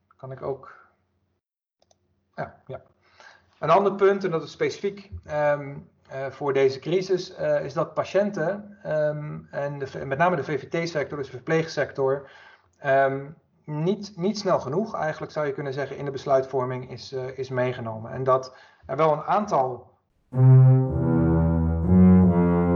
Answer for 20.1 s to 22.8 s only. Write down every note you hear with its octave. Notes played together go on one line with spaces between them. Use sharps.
C3
E2
F#2
F2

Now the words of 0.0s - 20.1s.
Kan ik ook. Ja, ja. Een ander punt, en dat is specifiek um, uh, voor deze crisis, uh, is dat patiënten, um, en met name de VVT-sector, dus de verpleegsector, niet, niet snel genoeg, eigenlijk zou je kunnen zeggen, in de besluitvorming is, is meegenomen. En dat er wel een aantal